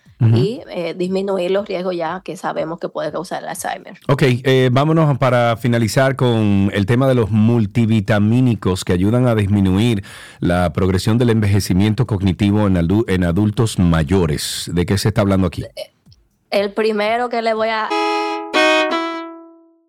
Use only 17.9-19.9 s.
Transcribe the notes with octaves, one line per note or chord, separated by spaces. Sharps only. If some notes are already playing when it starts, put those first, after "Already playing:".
Already playing: E4 G#4
D#4 F#4
E4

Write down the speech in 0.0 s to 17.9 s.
Y eh, disminuir los riesgos ya que sabemos que puede causar el Alzheimer. Ok, eh, vámonos para finalizar con el tema de los multivitamínicos que ayudan a disminuir la progresión del envejecimiento cognitivo en, adu- en adultos mayores. ¿De qué se está hablando aquí? El primero que le voy a,